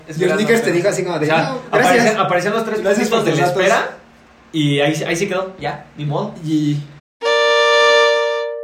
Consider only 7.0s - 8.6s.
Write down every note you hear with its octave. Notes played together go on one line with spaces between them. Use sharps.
A#4 D5